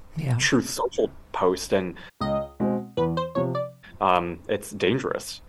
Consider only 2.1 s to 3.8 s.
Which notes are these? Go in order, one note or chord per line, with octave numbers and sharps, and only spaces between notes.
C#2 D#5
B2 G#3 C4
E2 B4
C5
C3 F3 C#5
D5